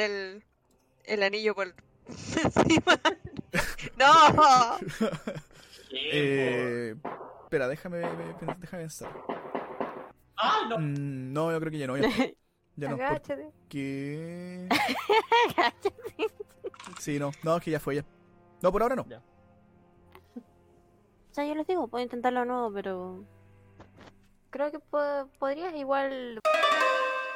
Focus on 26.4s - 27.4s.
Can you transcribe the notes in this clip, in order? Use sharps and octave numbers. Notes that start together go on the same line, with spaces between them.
D#5
E4
D5
D#4
C5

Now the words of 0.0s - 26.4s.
el, el anillo por encima. ¡No! Eh, espera, déjame, déjame pensar. ¡Ay, no! Mm, no, yo creo que ya no. Ya, ya no, Agáchate. porque... Sí, no, no, es que ya fue ya. No, por ahora no. Ya. O sea, yo les digo, puedo intentarlo de nuevo, pero. Creo que po- podrías, igual